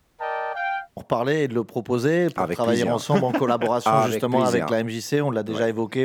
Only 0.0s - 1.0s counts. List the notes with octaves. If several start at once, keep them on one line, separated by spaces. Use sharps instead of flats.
A#4 D5 D#5 G5 A5
F5 G5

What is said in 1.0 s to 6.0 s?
reparler et de le proposer pour Avec travailler plaisir. ensemble en collaboration Avec justement plaisir. avec la MJC. On l'a déjà Ouais. évoqué